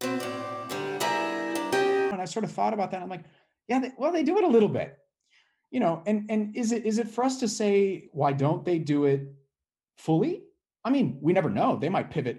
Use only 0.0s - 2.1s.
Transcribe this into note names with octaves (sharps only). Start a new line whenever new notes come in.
B2 C4
A2 D5
G#2 D3 G3
G3 B3 E4 G#4 A#4 E5
D4
C#4 G4 D#5 G5